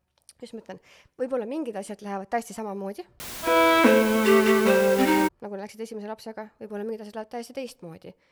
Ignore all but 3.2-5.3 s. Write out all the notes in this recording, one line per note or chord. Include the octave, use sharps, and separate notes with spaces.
E4 B4
A3 C5
G4
G4
G3 C5
C4
D#4